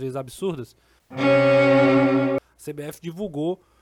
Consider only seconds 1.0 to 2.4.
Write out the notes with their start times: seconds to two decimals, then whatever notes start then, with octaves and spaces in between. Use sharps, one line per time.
1.15 C3 C#4